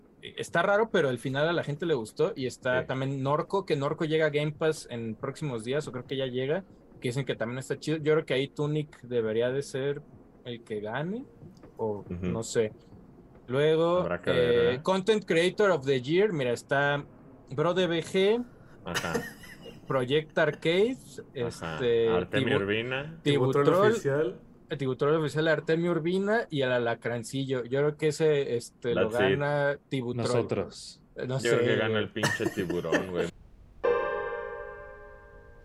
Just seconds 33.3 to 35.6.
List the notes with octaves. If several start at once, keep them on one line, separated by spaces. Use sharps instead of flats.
G#4 A#4 C5 D5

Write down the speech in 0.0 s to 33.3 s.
Está raro, pero al final a la gente le gustó. Y está Sí. también Norco, que Norco llega a Game Pass en próximos días, o creo que ya llega. Que dicen que también está chido. Yo creo que ahí Tunic debería de ser el que gane. O no sé. Luego, eh, ver, ¿eh? Content Creator of the Year. Mira, está BroDBG, Ajá. Project Arcade, Ajá. este, Artemio Tibu- Urbina. Tibutrol Tibutrol, oficial. Tibutrol oficial Artemio Urbina y el alacrancillo. Yo creo que ese este, lo That's it. gana Tibutrol. Nosotros. No Yo sé. creo que gana el pinche tiburón, güey.